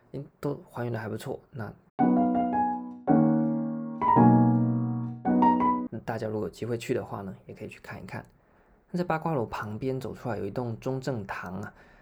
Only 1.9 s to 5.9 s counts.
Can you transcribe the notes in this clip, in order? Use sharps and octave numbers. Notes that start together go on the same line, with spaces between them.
F#3 B3 D#4 F#5
F5
F5
G#5
D#3 A#3 C#4 F#5
B5
A#5
B2 F#3 A#3 D#4 G#5
F#3 B3 D#4 F#5
A#5
B5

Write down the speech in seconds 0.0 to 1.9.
嗯都还原的还不错。那